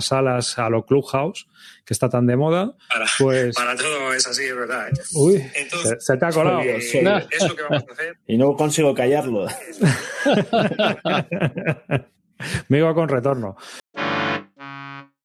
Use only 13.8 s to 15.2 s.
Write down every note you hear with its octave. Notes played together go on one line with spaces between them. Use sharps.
G2 D3 E3 A3 C#4 F4
C#3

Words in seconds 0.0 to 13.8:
salas a lo Clubhouse, que está tan de moda, pues... Para todo es así, es verdad. ¿eh? Uy, se, Entonces, se te ha colado. Oye, eh, sí. es lo que vamos a hacer. Y no consigo callarlo. Me iba con retorno.